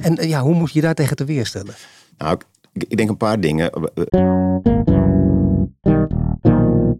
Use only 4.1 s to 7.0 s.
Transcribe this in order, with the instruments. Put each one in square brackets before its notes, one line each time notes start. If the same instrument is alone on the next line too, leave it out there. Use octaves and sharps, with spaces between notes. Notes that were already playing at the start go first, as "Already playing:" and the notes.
[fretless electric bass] F#2 F#3
D#1 G#1 A#3
F#1 C2 F#2 E3
B1 D#3 G3
D#1
B1 A#2 D#3 F3